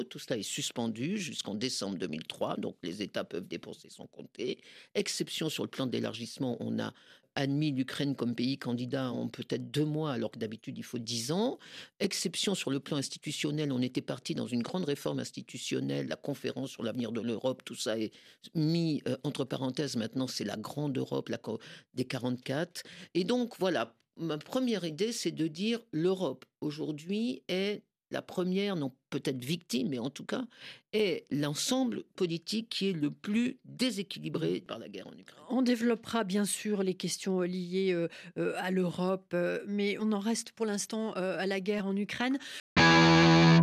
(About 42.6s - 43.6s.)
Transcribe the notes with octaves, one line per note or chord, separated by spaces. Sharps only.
E2 E3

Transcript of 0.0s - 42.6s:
Tout cela est suspendu jusqu'en décembre 2003, donc les États peuvent dépenser sans compter. Exception sur le plan d'élargissement, on a admis l'Ukraine comme pays candidat en peut-être deux mois, alors que d'habitude il faut dix ans. Exception sur le plan institutionnel, on était parti dans une grande réforme institutionnelle, la conférence sur l'avenir de l'Europe, tout ça est mis euh, entre parenthèses. Maintenant, c'est la grande Europe la, des 44. Et donc, voilà, ma première idée, c'est de dire l'Europe aujourd'hui est la première, non peut-être victime, mais en tout cas, est l'ensemble politique qui est le plus déséquilibré par la guerre en Ukraine. On développera bien sûr les questions liées euh, euh, à l'Europe, euh, mais on en reste pour l'instant à la guerre en Ukraine.